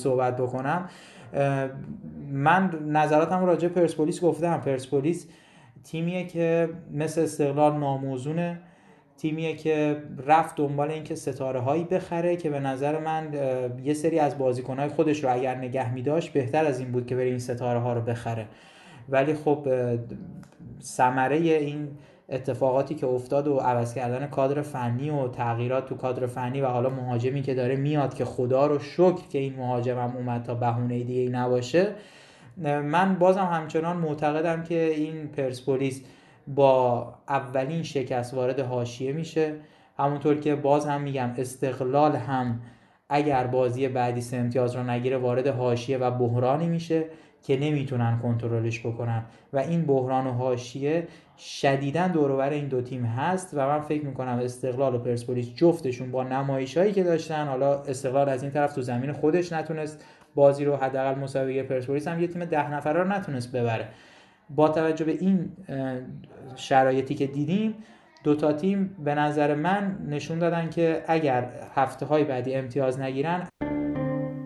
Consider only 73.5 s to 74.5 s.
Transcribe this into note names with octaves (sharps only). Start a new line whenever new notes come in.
D2 D4
D3 C4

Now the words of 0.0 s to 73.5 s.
صحبت بکنم من نظراتم راجع پرسپولیس گفتم. پرسپولیس تیمیه که مثل استقلال ناموزونه تیمیه که رفت دنبال اینکه ستاره هایی بخره که به نظر من یه سری از بازیکنهای خودش رو اگر نگه می داشت بهتر از این بود که بره این ستاره ها رو بخره. ولی خب ثمره این اتفاقاتی که افتاد و عوض کردن کادر فنی و تغییرات تو کادر فنی و حالا مهاجمی که داره میاد که خدا رو شکر که این مهاجمم اومد تا بهونه دیگه نباشه. من بازم همچنان معتقدم که این پرسپولیس با اولین شکست وارد حاشیه میشه. همونطور که باز هم میگم استقلال هم اگر بازی بعدی سه امتیاز رو نگیره وارد حاشیه و بحرانی میشه. که نمی‌تونن کنترلش بکنن. و این بحران و حاشیه شدیدا دورور این دو تیم هست و من فکر می‌کنم استقلال و پرسپولیس جفتشون با نمایش هایی که داشتن حالا استقلال از این طرف تو زمین خودش نتونست بازی رو حداقل مسابقه پرسپولیس هم یه تیم ده نفره رو نتونست ببره. با توجه به این شرایطی که دیدیم دو تا تیم به نظر من نشون دادن که اگر هفته های بعدی امتیاز نگیرن